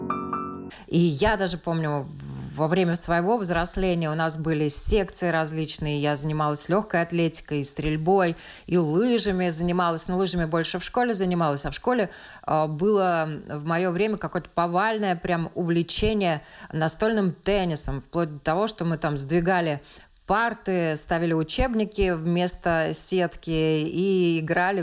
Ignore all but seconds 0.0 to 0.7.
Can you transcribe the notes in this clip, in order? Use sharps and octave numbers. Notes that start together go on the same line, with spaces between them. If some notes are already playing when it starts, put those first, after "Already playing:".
Already playing: F#1 E2 C#3 F#3
D6 E6
D6 E6